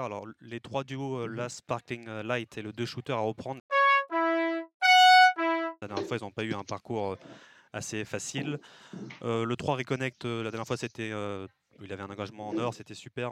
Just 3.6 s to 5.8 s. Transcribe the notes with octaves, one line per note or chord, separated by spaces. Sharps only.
C#5
E4
F#5
E4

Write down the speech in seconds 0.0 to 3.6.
Alors, les trois duos, euh, la Sparkling Light et le deux shooter à reprendre.